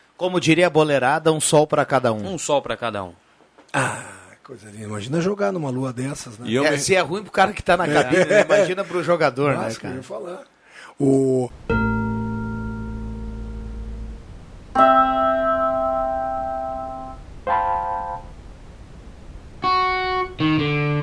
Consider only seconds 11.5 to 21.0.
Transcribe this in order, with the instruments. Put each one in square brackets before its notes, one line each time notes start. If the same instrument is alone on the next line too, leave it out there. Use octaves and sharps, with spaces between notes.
[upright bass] A1 [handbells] A#4
[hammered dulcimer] C4 E5
[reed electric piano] C5 F5 G5 A5 B5
[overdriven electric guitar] F#4
D#3
D3